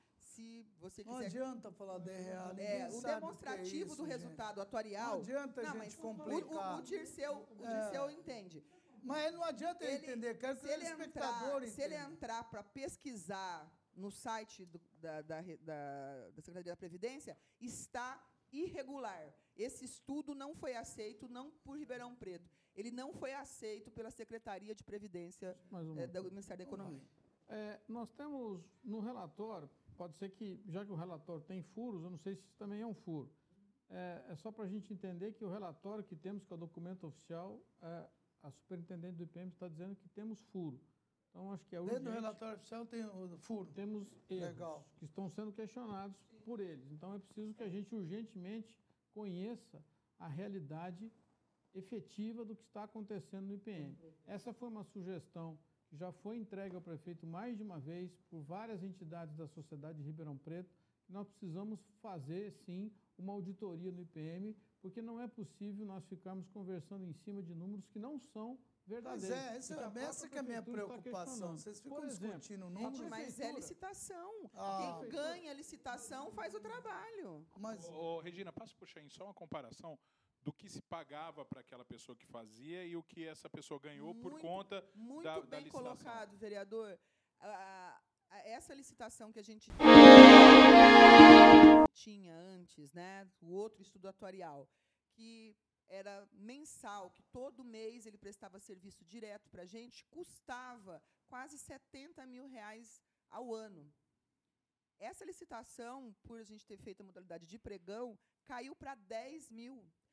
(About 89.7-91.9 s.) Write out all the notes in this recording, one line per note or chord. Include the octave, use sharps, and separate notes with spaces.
A#3 D#4 G#4 C5
D4
C4
C4
A#3 F4 G#4
D#4
D#4
D#4
D#4